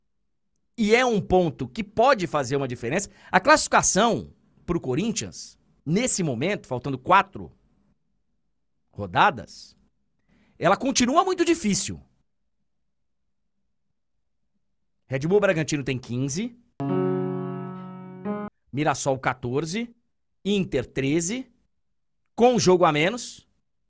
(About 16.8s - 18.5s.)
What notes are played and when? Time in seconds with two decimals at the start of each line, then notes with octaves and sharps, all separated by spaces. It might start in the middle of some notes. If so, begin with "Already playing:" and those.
Already playing: C#3
16.89 F#3
18.25 G#3